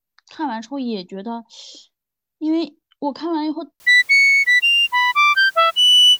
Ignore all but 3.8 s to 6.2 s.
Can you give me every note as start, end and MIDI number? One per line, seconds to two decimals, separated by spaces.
3.87 4.01 95
4.09 4.43 97
4.47 4.59 95
4.62 4.86 101
4.92 5.11 83
5.15 5.35 86
5.36 5.49 91
5.56 5.70 76
5.76 6.13 102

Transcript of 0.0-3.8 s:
看完之后也觉得，因为我看完以后